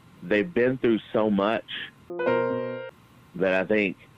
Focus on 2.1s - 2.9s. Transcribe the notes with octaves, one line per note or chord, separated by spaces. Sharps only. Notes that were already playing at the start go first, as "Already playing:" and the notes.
Already playing: F3
B4
B2 A#4 C5
B2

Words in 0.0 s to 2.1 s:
They've been through so much